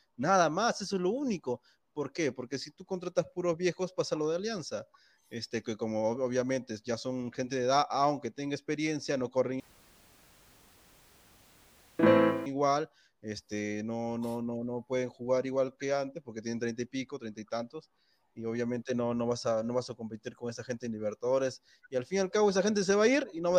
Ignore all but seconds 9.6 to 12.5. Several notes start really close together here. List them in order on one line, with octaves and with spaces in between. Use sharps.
E3 A2 C4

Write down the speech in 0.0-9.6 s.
Nada más, eso es lo único. ¿Por qué? Porque si tú contratas puros viejos, pasa lo de Alianza. Este, que como ob- obviamente ya son gente de edad, aunque tenga experiencia, no corren